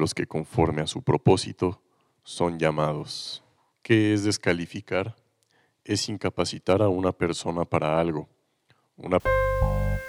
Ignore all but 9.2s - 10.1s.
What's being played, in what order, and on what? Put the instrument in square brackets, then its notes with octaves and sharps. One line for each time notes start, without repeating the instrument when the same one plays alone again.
[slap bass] G1 [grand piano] C5
[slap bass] G1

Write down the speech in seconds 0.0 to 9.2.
los que conforme a su propósito son llamados. ¿Qué es descalificar? Es incapacitar a una persona para algo. Una